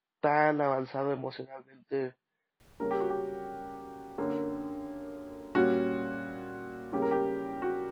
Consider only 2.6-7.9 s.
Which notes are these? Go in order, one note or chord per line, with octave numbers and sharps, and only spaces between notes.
C#3 G3 A#3 C#4 A#4
G4
F#4
G4
F#2 D3 A#3
A#2 G3 C#4 F#4
E2 C#3 G3 A#3 G4
A#4
G4
F#4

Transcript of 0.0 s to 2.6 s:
tan avanzado emocionalmente